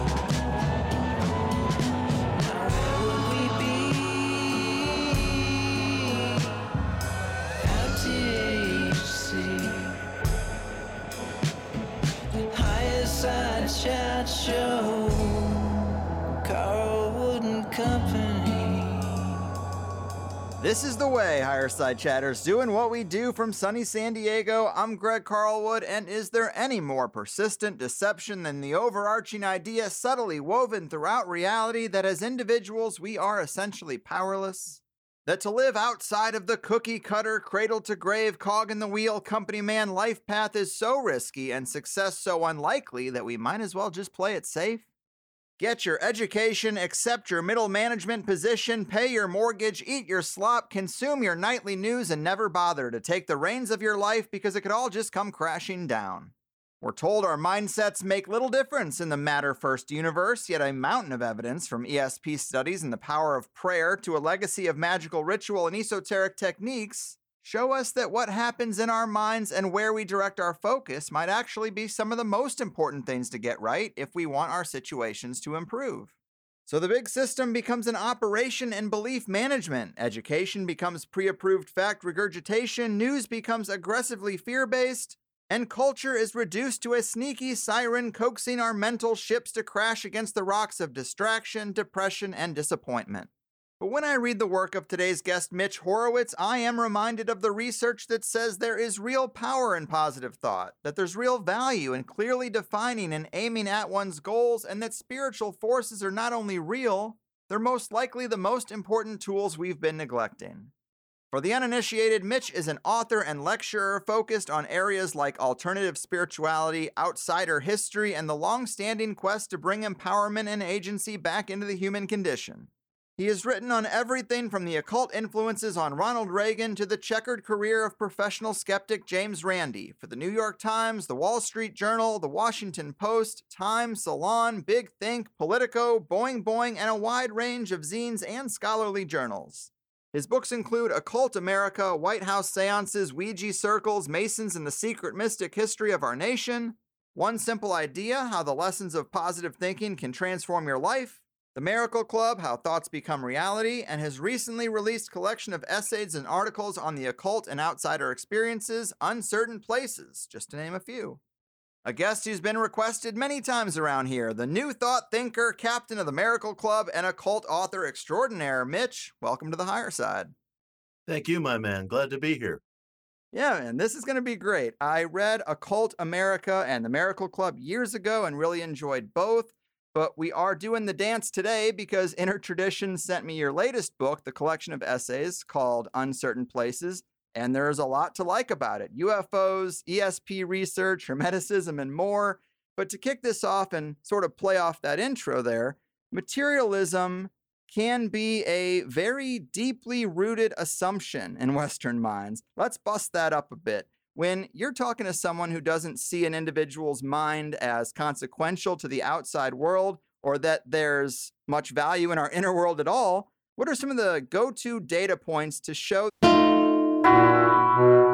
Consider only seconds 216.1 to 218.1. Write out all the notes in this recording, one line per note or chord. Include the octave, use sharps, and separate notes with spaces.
A3 D#4 F4
A#2 E4 F#4
B2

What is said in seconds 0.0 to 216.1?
This is the way, Higher Side Chatters, doing what we do from sunny San Diego. I'm Greg Carlwood, and is there any more persistent deception than the overarching idea subtly woven throughout reality that as individuals we are essentially powerless? That to live outside of the cookie cutter, cradle to grave, cog in the wheel, company man life path is so risky and success so unlikely that we might as well just play it safe? Get your education, accept your middle management position, pay your mortgage, eat your slop, consume your nightly news, and never bother to take the reins of your life because it could all just come crashing down. We're told our mindsets make little difference in the matter first universe, yet a mountain of evidence from ESP studies and the power of prayer to a legacy of magical ritual and esoteric techniques show us that what happens in our minds and where we direct our focus might actually be some of the most important things to get right if we want our situations to improve. So the big system becomes an operation in belief management. Education becomes pre approved fact regurgitation. News becomes aggressively fear based. And culture is reduced to a sneaky siren coaxing our mental ships to crash against the rocks of distraction, depression, and disappointment. But when I read the work of today's guest, Mitch Horowitz, I am reminded of the research that says there is real power in positive thought, that there's real value in clearly defining and aiming at one's goals, and that spiritual forces are not only real, they're most likely the most important tools we've been neglecting. For the uninitiated, Mitch is an author and lecturer focused on areas like alternative spirituality, outsider history, and the long standing quest to bring empowerment and agency back into the human condition. He has written on everything from the occult influences on Ronald Reagan to the checkered career of professional skeptic James Randi for the New York Times, the Wall Street Journal, the Washington Post, Time, Salon, Big Think, Politico, Boing Boing, and a wide range of zines and scholarly journals. His books include Occult America, White House Seances, Ouija Circles, Masons, and the Secret Mystic History of Our Nation, One Simple Idea How the Lessons of Positive Thinking Can Transform Your Life, the Miracle Club, How Thoughts Become Reality, and his recently released collection of essays and articles on the occult and outsider experiences, Uncertain Places, just to name a few. A guest who's been requested many times around here, the new thought thinker, captain of the Miracle Club, and occult author extraordinaire, Mitch. Welcome to the higher side. Thank you, my man. Glad to be here. Yeah, man, this is going to be great. I read Occult America and the Miracle Club years ago and really enjoyed both. But we are doing the dance today because Inner Tradition sent me your latest book, the collection of essays called Uncertain Places. And there's a lot to like about it UFOs, ESP research, Hermeticism, and more. But to kick this off and sort of play off that intro there, materialism can be a very deeply rooted assumption in Western minds. Let's bust that up a bit when you're talking to someone who doesn't see an individual's mind as consequential to the outside world or that there's much value in our inner world at all, what are some of the go to data points to show